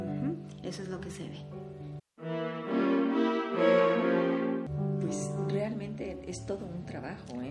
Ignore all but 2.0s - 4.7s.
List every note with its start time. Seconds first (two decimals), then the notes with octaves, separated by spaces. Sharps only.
2.20 E3 A#3 E4
2.65 G3 A#3 C#4 F4
3.08 A#3 E4 G4
3.52 F3 A#3 E4 A#4 C#5
3.97 F3 A#3 C#4 G4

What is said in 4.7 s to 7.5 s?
Pues realmente es todo un trabajo, ¿eh?